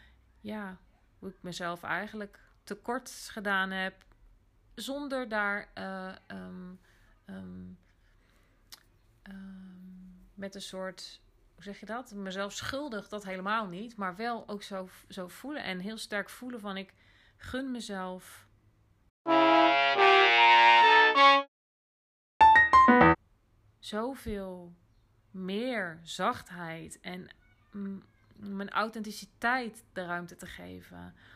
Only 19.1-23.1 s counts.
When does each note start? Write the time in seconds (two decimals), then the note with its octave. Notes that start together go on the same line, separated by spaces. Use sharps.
19.28 C#3 E4
19.96 A#2 G4
20.39 A#5
20.82 B2 D#4 A4
21.15 C#4 C#6
22.41 A5
22.56 A#6
22.73 C6
22.88 B3
23.01 E2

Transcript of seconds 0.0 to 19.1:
ja, hoe ik mezelf eigenlijk tekort gedaan heb. Zonder daar uh, um, um, um, met een soort, hoe zeg je dat? Mezelf schuldig, dat helemaal niet. Maar wel ook zo, zo voelen en heel sterk voelen van ik gun mezelf